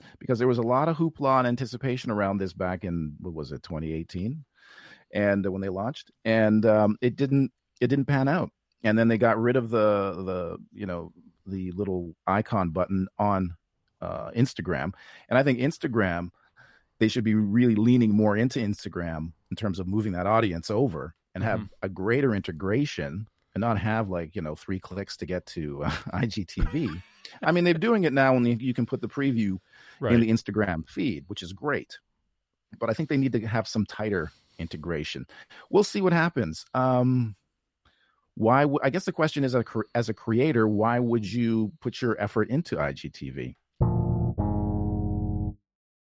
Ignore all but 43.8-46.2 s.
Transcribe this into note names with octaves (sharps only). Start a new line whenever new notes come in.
E1 D2 A#2 F3
F1 G#2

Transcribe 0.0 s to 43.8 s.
because there was a lot of hoopla and anticipation around this back in what was it, 2018, and uh, when they launched, and um, it didn't, it didn't pan out. And then they got rid of the the you know the little icon button on uh, Instagram, and I think Instagram they should be really leaning more into Instagram in terms of moving that audience over and have mm-hmm. a greater integration and not have like you know three clicks to get to uh, IGTV. I mean, they're doing it now, and you can put the preview right. in the Instagram feed, which is great. But I think they need to have some tighter integration. We'll see what happens. Um, why? W- I guess the question is, as a creator, why would you put your effort into IGTV?